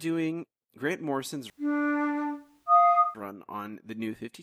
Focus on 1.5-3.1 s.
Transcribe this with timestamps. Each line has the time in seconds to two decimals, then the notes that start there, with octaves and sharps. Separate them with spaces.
1.59 D4
2.67 F5 D#6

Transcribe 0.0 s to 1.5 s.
doing Grant Morrison's